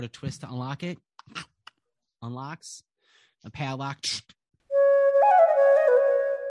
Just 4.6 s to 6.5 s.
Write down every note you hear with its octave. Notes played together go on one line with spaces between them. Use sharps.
C#5
C#5
G#5
F#5
E5
D#5
C#5
D#5
B4
C#5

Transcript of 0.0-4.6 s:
to twist to unlock it. Unlocks. A padlock